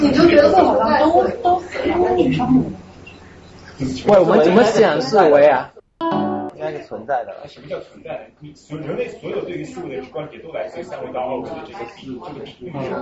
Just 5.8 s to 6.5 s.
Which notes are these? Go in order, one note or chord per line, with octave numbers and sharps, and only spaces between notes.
E4
G#1 D4 F#4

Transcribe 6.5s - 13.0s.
应该是存在的。什么叫存在？你所人类所有对于事物的观点都来自于三维到二维的这个比这个比率。